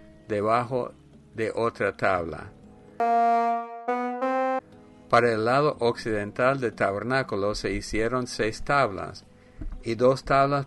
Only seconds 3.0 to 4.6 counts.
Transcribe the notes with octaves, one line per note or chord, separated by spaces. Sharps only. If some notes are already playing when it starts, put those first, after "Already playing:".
Already playing: A#3
B3
C4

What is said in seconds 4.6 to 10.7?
Para el lado occidental del tabernáculo se hicieron seis tablas, y dos tablas